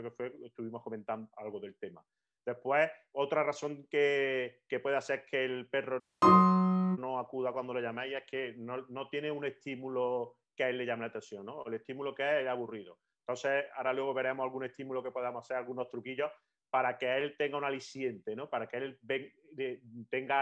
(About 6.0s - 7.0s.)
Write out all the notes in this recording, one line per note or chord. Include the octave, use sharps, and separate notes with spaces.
F#3 C6 D#6